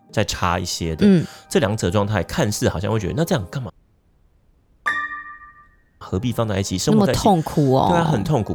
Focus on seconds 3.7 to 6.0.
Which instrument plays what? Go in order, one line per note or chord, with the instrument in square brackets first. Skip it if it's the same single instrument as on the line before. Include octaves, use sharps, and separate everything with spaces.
[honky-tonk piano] D6 A6 A#6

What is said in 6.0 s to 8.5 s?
何必放在一起？生那么活在一起痛苦哦，对啊，很痛苦。